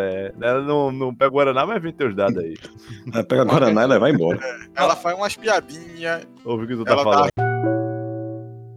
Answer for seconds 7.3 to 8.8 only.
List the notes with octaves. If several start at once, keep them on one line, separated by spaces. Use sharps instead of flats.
A#2 G4 F#5
E4 C#5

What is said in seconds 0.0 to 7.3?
é. Ela não, não pega o Guaraná, mas vem teus dados aí. Aí Pega Guaraná e levar embora. Ela faz umas piadinhas, Ouve o que tu tá ela dá falando.